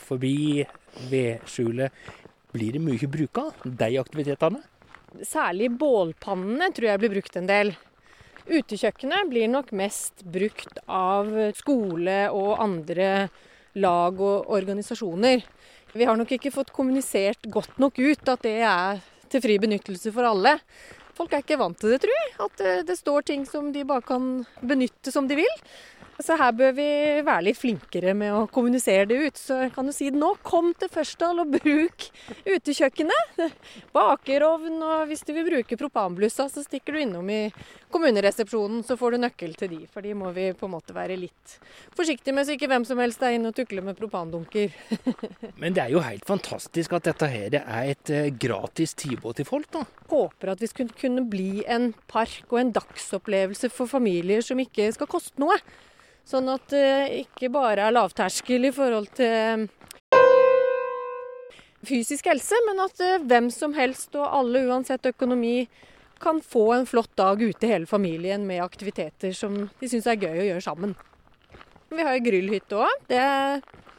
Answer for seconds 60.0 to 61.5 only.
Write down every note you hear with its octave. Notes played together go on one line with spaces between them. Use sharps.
B4 C5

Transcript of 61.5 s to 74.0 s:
fysisk helse, men at eh, hvem som helst og alle uansett økonomi kan få en flott dag ute hele familien med aktiviteter som de syns er gøy å gjøre sammen. Vi har jo grillhytte òg. Det er